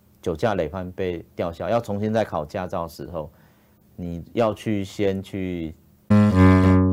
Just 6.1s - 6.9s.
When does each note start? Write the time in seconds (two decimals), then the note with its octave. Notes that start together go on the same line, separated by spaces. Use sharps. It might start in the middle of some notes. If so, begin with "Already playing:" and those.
Already playing: G#2
6.34 F#2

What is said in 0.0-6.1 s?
酒驾累犯被吊销，要重新再考驾照的时候，你要去先去